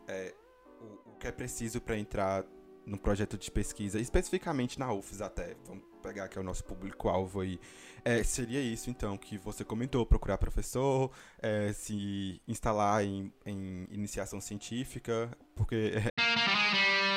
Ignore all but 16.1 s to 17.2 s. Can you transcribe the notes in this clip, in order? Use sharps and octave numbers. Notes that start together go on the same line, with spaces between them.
A#3
A#3
G3
G#3
G3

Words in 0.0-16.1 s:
É, o, o que é preciso para entrar no projeto de pesquisa, especificamente na UFES até, vamos pegar que é o nosso público-alvo aí, é, seria isso então que você comentou, procurar professor, é, se instalar em, em, iniciação científica, porque